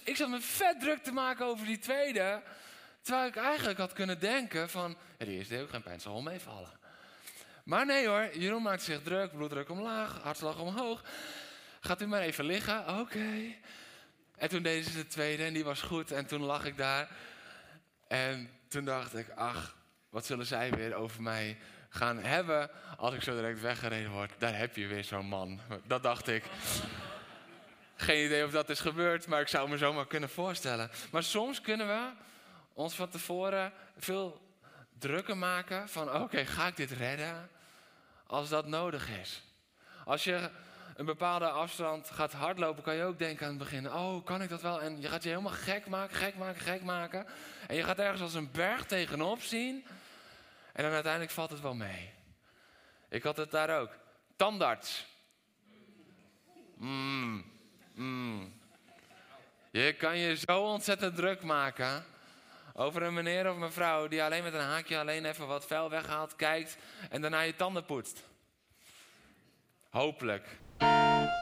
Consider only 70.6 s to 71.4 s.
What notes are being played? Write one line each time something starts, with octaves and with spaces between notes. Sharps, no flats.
D3 A3 F4 F5 A#5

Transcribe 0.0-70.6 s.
ik zat me vet druk te maken over die tweede. Terwijl ik eigenlijk had kunnen denken van, ja, die eerste deed ook geen pijn, zal wel meevallen. Maar nee hoor, Jeroen maakte zich druk, bloeddruk omlaag, hartslag omhoog. Gaat u maar even liggen, oké. En toen deden ze de tweede en die was goed. En toen lag ik daar. En toen dacht ik, ach, wat zullen zij weer over mij gaan hebben als ik zo direct weggereden word. Daar heb je weer zo'n man. Dat dacht ik. Geen idee of dat is gebeurd, maar ik zou me zomaar kunnen voorstellen. Maar soms kunnen we ons van tevoren veel drukker maken van oké, ga ik dit redden als dat nodig is. Als je een bepaalde afstand gaat hardlopen, kan je ook denken aan het begin: oh, kan ik dat wel? En je gaat je helemaal gek maken, gek maken, gek maken. En je gaat ergens als een berg tegenop zien. En dan uiteindelijk valt het wel mee. Ik had het daar ook. Tandarts. Mm, mm. Je kan je zo ontzettend druk maken over een meneer of mevrouw die alleen met een haakje alleen even wat vuil weghaalt, kijkt en daarna je tanden poetst. Hopelijk.